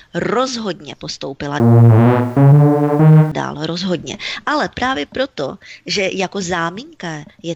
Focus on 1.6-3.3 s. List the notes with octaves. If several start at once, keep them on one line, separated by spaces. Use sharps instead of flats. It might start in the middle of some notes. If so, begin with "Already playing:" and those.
Already playing: A#2
A2
A#2
B2
C#3
D3
D#3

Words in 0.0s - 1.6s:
rozhodně postoupila